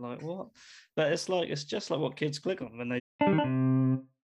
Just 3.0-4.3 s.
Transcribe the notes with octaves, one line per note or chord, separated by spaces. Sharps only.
D4
G3
D#3
D4
C3